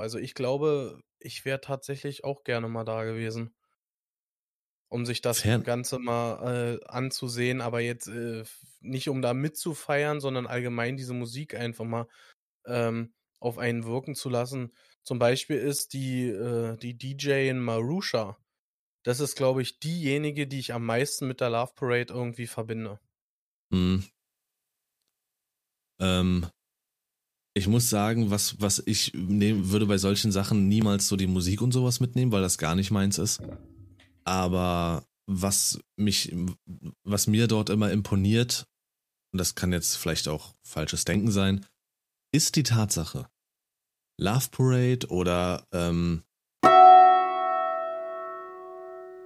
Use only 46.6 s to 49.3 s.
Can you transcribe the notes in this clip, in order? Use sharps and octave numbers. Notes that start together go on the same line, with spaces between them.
F#4 E5